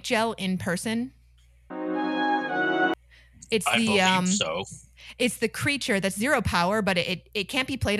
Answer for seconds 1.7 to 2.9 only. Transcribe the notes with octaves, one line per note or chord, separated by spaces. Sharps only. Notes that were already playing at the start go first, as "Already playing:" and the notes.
Already playing: F#3 C4 D#4
G#5
D#3 F#3 C#4 E4 F#5